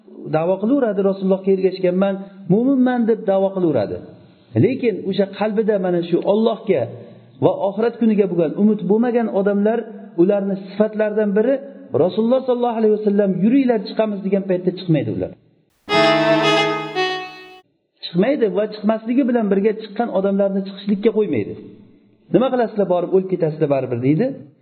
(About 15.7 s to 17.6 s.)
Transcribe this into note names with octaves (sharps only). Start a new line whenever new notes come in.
D#3 A3 E4 G#4
G#4
F#4